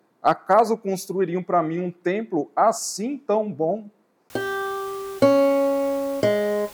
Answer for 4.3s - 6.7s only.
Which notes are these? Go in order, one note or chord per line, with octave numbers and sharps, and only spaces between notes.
G4
C#4
G#3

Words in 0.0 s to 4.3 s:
Acaso construiriam para mim um templo assim tão bom?